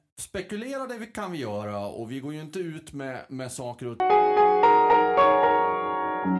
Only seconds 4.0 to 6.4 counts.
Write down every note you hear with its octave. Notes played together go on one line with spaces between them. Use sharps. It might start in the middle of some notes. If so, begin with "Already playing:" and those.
Already playing: F#4 F#5
G#4 G#5
G#4 G#5
A#4 A#5
A#4 A#5
C#5 C#6
A#4 A#5
F#3 C#4